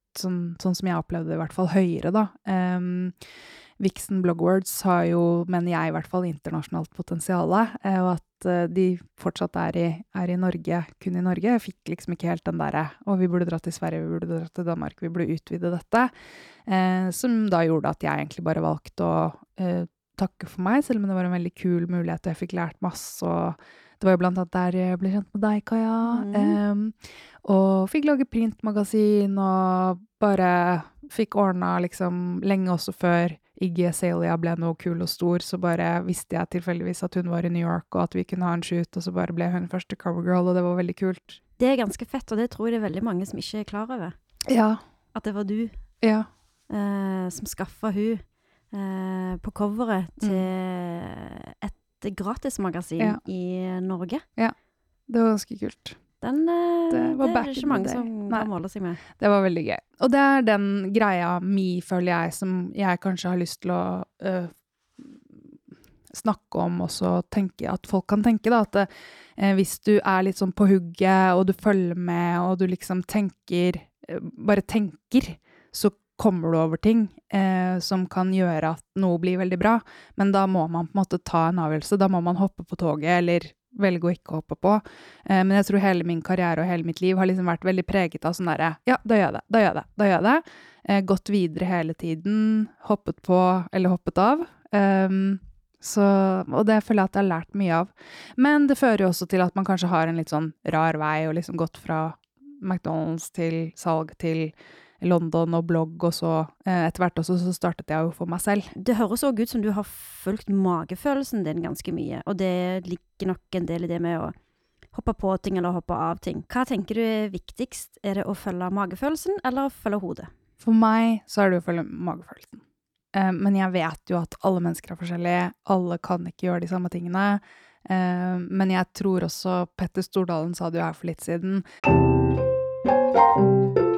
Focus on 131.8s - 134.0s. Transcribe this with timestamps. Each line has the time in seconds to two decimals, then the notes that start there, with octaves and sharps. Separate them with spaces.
131.84 E2 C3 A5 E7
132.37 C5
132.84 B3 C5 C#5 G#5
133.14 A#4 F5 G5 A#5 C6
133.36 C3 G3
133.76 F4 A4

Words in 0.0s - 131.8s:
sånn, sånn som jeg opplevde det, i hvert fall høyere, da. Um, Vixen Blogwords har jo, mener jeg i hvert fall, internasjonalt potensial, eh, og at eh, de fortsatt er i, er i Norge, kun i Norge. Jeg fikk liksom ikke helt den derre å, vi burde dra til Sverige, vi burde dra til Danmark, vi burde utvide dette. Eh, som da gjorde at jeg egentlig bare valgte å eh, takke for meg, selv om det var en veldig kul mulighet, og jeg fikk lært masse, og det var jo blant annet der jeg ble kjent med deg, Kaja. Mm. Um, og fikk lage printmagasin, og bare fikk ordna liksom lenge også før Iggy Azalea ble noe kul og stor, så bare visste jeg tilfeldigvis at hun var i New York, og at vi kunne ha en shoot, og så bare ble hun første covergirl, og det var veldig kult. Det er ganske fett, og det tror jeg det er veldig mange som ikke er klar over. Ja. At det var du Ja. eh, som skaffa hun eh, på coveret til et gratismagasin Ja. i Norge. Ja. Det var ganske kult. Den eh, Det var er det in ikke mange som Nei. kan måle seg med. Det var veldig gøy. Og det er den greia mi, føler jeg, som jeg kanskje har lyst til å øh, snakke om også, tenke, at folk kan tenke, da, at eh, hvis du er litt sånn på hugget, og du følger med, og du liksom tenker, eh, bare tenker, så kommer du over ting eh, som kan gjøre at noe blir veldig bra, men da må man på en måte ta en avgjørelse, da må man hoppe på toget, eller velge å ikke hoppe på. Eh, men jeg tror hele min karriere og hele mitt liv har liksom vært veldig preget av sånn derre Ja, da gjør jeg det, da gjør jeg det, da gjør jeg det. Eh, gått videre hele tiden, hoppet på eller hoppet av. Um, så, og det føler jeg at jeg har lært mye av. Men det fører jo også til at man kanskje har en litt sånn rar vei, og liksom gått fra McDonald's til salg til London og blogg, og så eh, etter hvert også så startet jeg jo for meg selv. Det høres òg ut som du har fulgt magefølelsen din ganske mye, og det ligger nok en del i det med å hoppe på ting eller hoppe av ting. Hva tenker du er viktigst? Er det å følge magefølelsen eller å følge hodet? For meg så er det å følge magefølelsen. Eh, men jeg vet jo at alle mennesker er forskjellige, alle kan ikke gjøre de samme tingene. Eh, men jeg tror også, Petter Stordalen sa det jo her for litt siden,